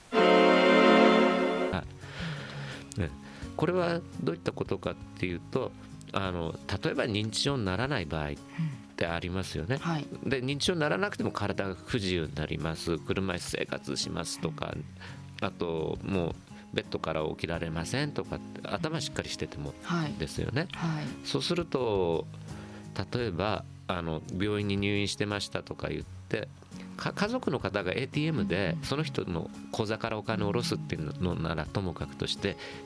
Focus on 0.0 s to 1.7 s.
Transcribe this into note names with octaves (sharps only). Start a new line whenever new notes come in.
F#3 A3 C4 D#4 F5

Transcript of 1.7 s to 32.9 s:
はい。ね。これはどういったことかっていうとあの例えば認知症にならない場合ってありますよね。はい。で認知症にならなくても体が不自由になります。車椅子生活しますとかあともうベッドから起きられませんとかって頭しっかりしててもはい。ですよね。はい。そうすると例えばあの病院に入院してましたとか言って か家族の方が ATM でその人の口座からお金を下ろすっていうのならともかくとして